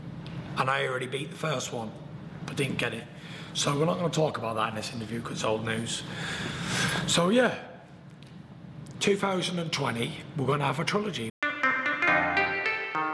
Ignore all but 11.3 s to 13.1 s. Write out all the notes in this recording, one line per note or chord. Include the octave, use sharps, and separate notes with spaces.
D4
C4
D4
F4
F2 D3 D#4
G4
A4
D#3